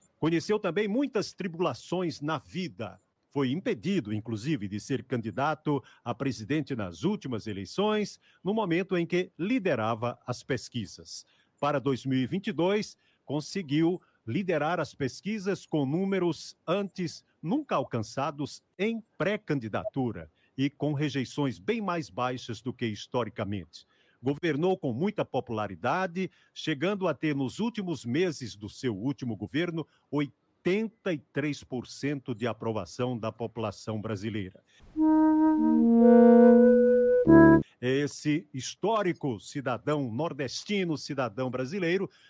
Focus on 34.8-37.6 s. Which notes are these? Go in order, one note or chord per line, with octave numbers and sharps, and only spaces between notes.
D#4
A#3
B4
D2 E4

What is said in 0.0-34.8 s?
Conheceu também muitas tribulações na vida. Foi impedido, inclusive, de ser candidato a presidente nas últimas eleições, no momento em que liderava as pesquisas. Para 2022, conseguiu liderar as pesquisas com números antes nunca alcançados em pré-candidatura e com rejeições bem mais baixas do que historicamente governou com muita popularidade, chegando a ter nos últimos meses do seu último governo 83% de aprovação da população brasileira.